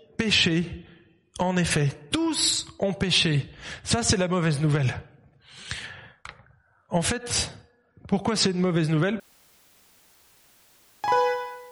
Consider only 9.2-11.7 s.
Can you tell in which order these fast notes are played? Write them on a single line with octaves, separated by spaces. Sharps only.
G#5 B5 B4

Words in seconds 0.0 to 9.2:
péché, en effet. Tous ont péché. Ça, c'est la mauvaise nouvelle. En fait, pourquoi c'est une mauvaise nouvelle?